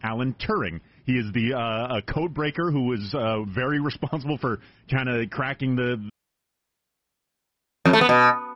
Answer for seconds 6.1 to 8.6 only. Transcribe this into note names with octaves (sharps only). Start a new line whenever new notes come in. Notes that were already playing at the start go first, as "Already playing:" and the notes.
F2
A3
B3
B2